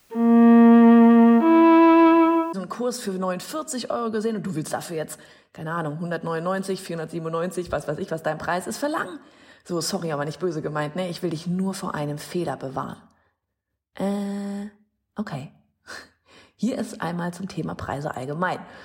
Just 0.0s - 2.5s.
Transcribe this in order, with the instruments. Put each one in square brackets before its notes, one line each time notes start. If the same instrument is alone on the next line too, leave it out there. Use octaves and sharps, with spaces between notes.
[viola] A#3
E4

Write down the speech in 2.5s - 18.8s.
so einen Kurs für 49 Euro gesehen und du willst dafür jetzt, keine Ahnung, 199, 497, was weiß ich, was dein Preis ist, verlangen. So, sorry, aber nicht böse gemeint, ne? Ich will dich nur vor einem Fehler bewahren. Äh, okay. Hier ist einmal zum Thema Preise allgemein.